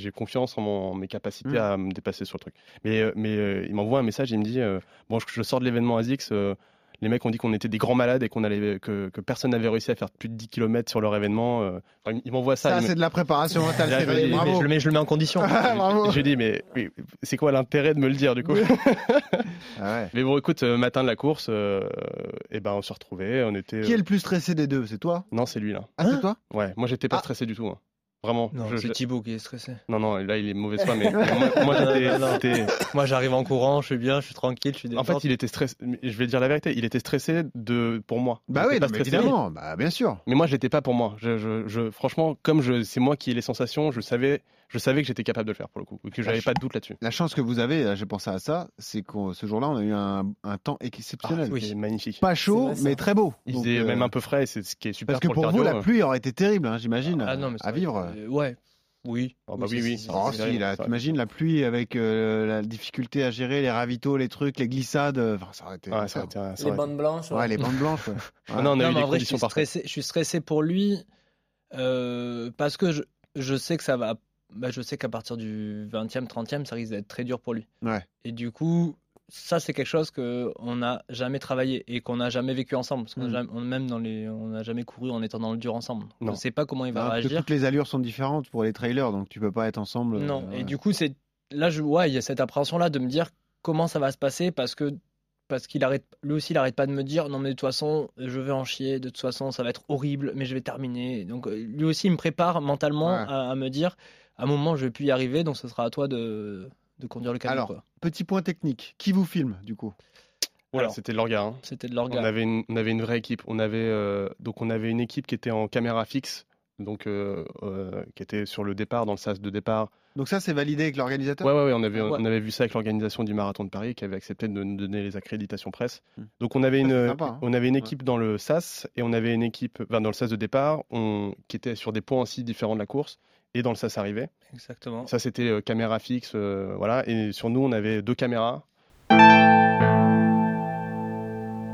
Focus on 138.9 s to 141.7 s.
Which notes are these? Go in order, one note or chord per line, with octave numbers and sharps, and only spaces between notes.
A2 E3 A3 G5
A5
G5
A2 E3 A3